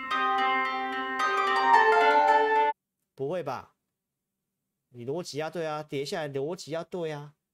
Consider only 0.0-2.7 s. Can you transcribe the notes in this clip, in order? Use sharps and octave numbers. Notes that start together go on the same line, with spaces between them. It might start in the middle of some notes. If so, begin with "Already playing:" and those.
Already playing: C4
G4 D#6
C4
G4
C4
G4 D#6
D6
C4
A#5
A4 A5
F5
D4
G5
A4 A5
D4